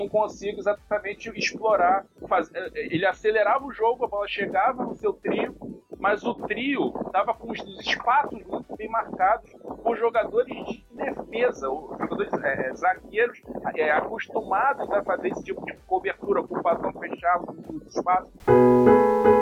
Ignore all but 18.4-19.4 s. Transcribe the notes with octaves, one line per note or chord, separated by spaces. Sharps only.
B2 G#4 B4
A3 G#4 B4
A3 G#4 B4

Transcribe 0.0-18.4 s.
não consigo exatamente explorar. Fazer. Ele acelerava o jogo, a bola chegava no seu trio, mas o trio estava com os espaços muito bem marcados por jogadores de defesa, jogadores é, é, zagueiros é, acostumados a fazer esse tipo de cobertura, ocupação fechada dos espaços.